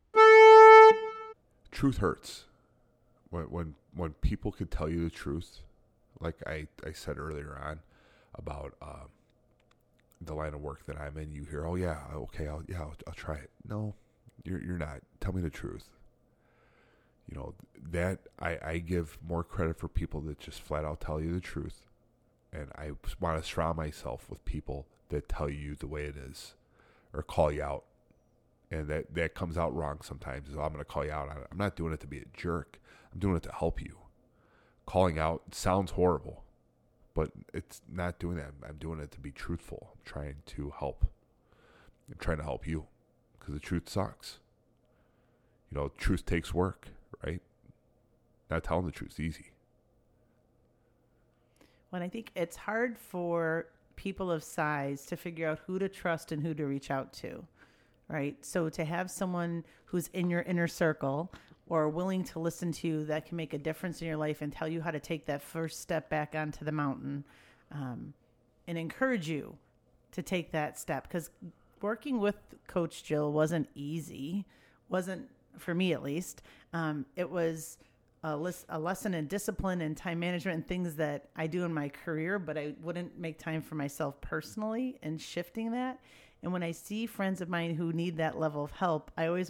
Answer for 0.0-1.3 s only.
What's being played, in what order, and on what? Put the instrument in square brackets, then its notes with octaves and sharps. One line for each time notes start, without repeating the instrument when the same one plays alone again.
[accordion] A4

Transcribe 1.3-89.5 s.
truth hurts when when when people can tell you the truth like i i said earlier on about um the line of work that i'm in you hear oh yeah okay i'll yeah i'll, I'll try it no you're you're not tell me the truth you know that i i give more credit for people that just flat out tell you the truth and i want to surround myself with people that tell you the way it is or call you out and that that comes out wrong sometimes. Is oh, I'm going to call you out on it. I'm not doing it to be a jerk. I'm doing it to help you. Calling out sounds horrible, but it's not doing that. I'm doing it to be truthful. I'm trying to help. I'm trying to help you because the truth sucks. You know, truth takes work, right? Not telling the truth is easy. When I think it's hard for people of size to figure out who to trust and who to reach out to, right? So to have someone who's in your inner circle or willing to listen to you that can make a difference in your life and tell you how to take that first step back onto the mountain um, and encourage you to take that step because working with Coach Jill wasn't easy. wasn't for me at least. Um, it was a, lis- a lesson in discipline and time management and things that I do in my career, but I wouldn't make time for myself personally and shifting that. And when I see friends of mine who need that level of help, I always